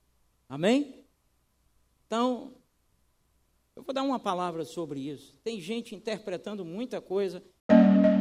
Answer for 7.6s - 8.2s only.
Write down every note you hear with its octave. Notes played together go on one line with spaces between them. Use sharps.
G3 A#3 C#4 D#5
D#5